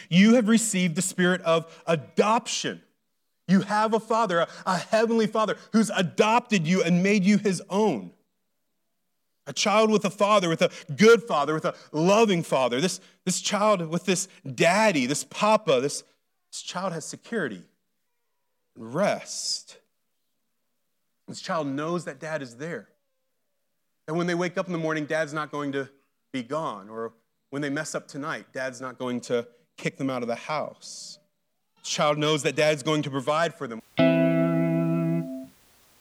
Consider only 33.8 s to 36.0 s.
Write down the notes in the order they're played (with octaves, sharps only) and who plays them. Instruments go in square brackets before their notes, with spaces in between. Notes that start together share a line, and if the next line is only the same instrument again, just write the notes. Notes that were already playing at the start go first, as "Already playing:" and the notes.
[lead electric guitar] E3 [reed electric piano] C4 E5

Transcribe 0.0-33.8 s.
you have received the spirit of adoption you have a father, a, a heavenly father, who's adopted you and made you his own. A child with a father, with a good father, with a loving father. This, this child with this daddy, this papa, this, this child has security and rest. This child knows that dad is there. And when they wake up in the morning, dad's not going to be gone. Or when they mess up tonight, dad's not going to kick them out of the house. Child knows that dad's going to provide for them.